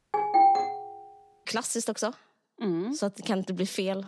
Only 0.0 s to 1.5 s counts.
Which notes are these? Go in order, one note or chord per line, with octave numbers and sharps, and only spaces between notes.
G#4 G#5
F4 G5
G#4 F#5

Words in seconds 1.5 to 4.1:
klassiskt också. Så att det kan inte bli fel.